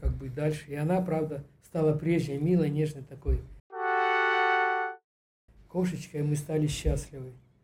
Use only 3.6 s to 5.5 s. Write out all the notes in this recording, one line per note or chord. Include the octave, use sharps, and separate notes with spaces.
F#4 G4 A4 F#5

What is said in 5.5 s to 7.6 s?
кошечкой, и мы стали счастливы.